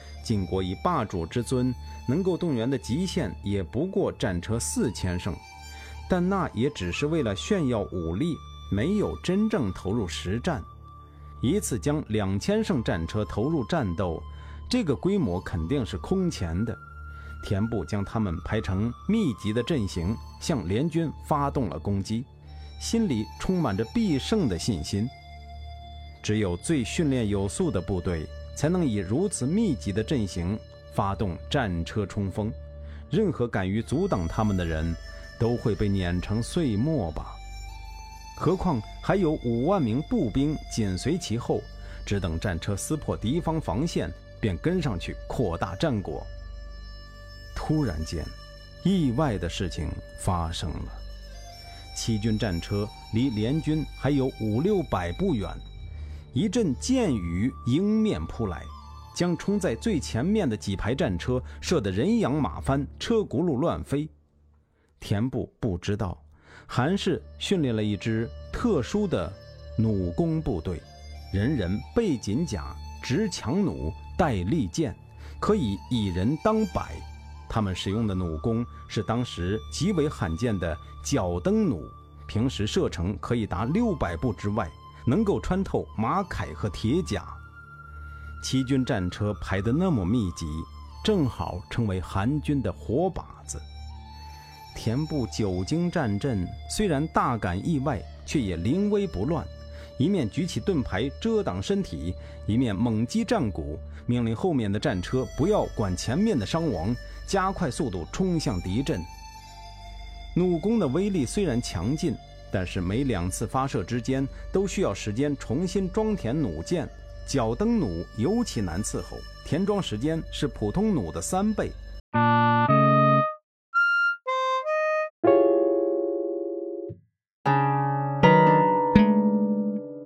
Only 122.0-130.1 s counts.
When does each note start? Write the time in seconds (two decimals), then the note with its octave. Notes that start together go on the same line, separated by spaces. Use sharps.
122.14 A#2 D4
122.68 C#3 A3 D#5
123.75 F6
124.27 C5
124.64 D#5
125.24 E4 F4 G4 G#4 C#5
127.45 C#3 D4
128.23 D#3 F#3 B4 A#5
128.46 D4
128.95 G#3 A3